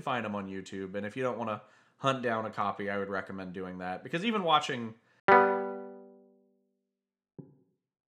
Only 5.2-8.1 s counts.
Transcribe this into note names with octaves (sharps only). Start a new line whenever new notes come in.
G3 B3